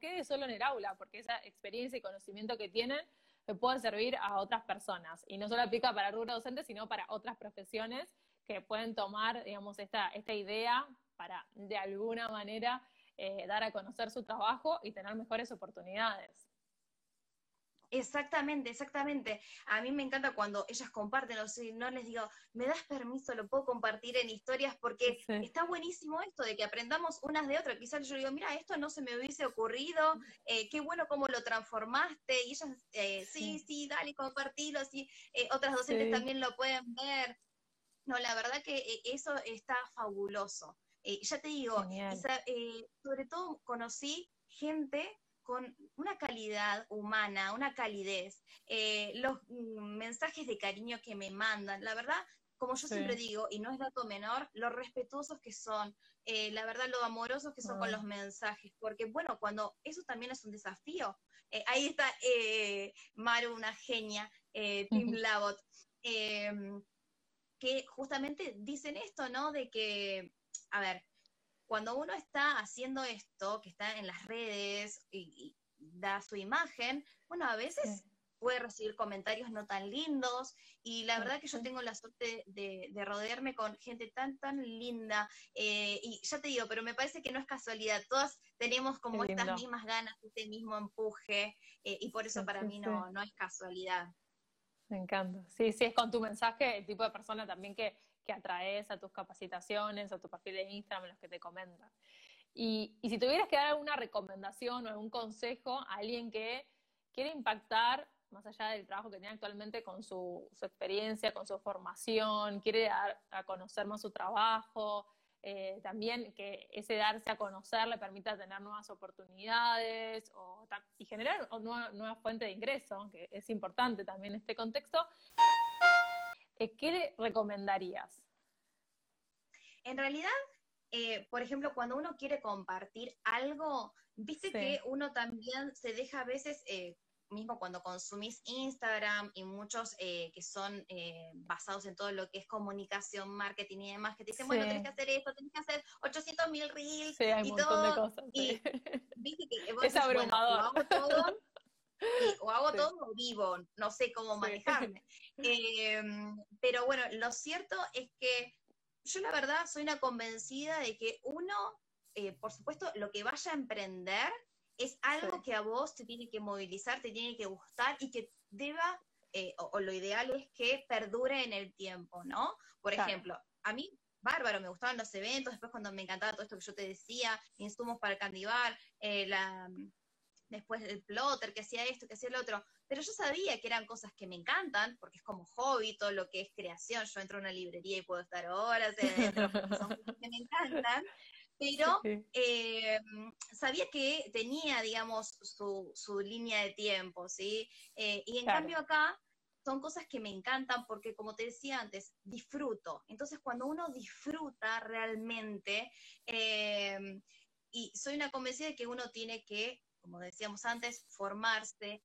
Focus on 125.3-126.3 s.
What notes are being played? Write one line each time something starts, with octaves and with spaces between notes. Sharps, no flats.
A#5
F5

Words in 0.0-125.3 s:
quede solo en el aula, porque esa experiencia y conocimiento que tienen le puede servir a otras personas. Y no solo aplica para el rubro docente, sino para otras profesiones que pueden tomar, digamos, esta, esta idea para de alguna manera eh, dar a conocer su trabajo y tener mejores oportunidades. Exactamente, exactamente. A mí me encanta cuando ellas comparten, o sea, no les digo, me das permiso, lo puedo compartir en historias, porque está buenísimo esto de que aprendamos unas de otras. Quizás yo digo, mira, esto no se me hubiese ocurrido, eh, qué bueno cómo lo transformaste, y ellas, eh, sí, sí, dale, compartilo, sí, eh, otras docentes también lo pueden ver. No, la verdad que eso está fabuloso. ya te digo, sobre todo conocí gente con una calidad humana, una calidez, eh, los mm, mensajes de cariño que me mandan, la verdad, como yo siempre digo, y no es dato menor, lo respetuosos que son, eh, la verdad, lo amorosos que son con los mensajes, porque bueno, cuando eso también es un desafío, eh, ahí está Maru, una genia, Tim Labot, que justamente dicen esto, ¿no? De que, a ver, cuando uno está haciendo esto, que está en las redes y, da su imagen, bueno, a veces puede recibir comentarios no tan lindos y la verdad que yo tengo la suerte de, rodearme con gente tan, tan linda eh, y ya te digo, pero me parece que no es casualidad, todas tenemos como estas mismas ganas, este mismo empuje eh, y por eso para mí no, no es casualidad. Me encanta. Sí, sí, es con tu mensaje el tipo de persona también que, que atraes a tus capacitaciones, a tu perfil de Instagram, los que te comentan. Y, y si tuvieras que dar alguna recomendación o algún consejo a alguien que quiere impactar más allá del trabajo que tiene actualmente con su, experiencia, con su formación, quiere dar a conocer más su trabajo, eh, también que ese darse a conocer le permita tener nuevas oportunidades y generar una nueva fuente de ingreso, que es importante también en este contexto,